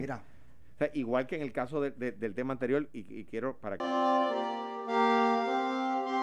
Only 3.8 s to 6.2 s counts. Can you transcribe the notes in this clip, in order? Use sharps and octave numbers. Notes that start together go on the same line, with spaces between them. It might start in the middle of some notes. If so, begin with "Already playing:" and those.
Already playing: C4 F4 D5
A#3 G4
A#3 G4 F5
C4 G4
C4 G4 C6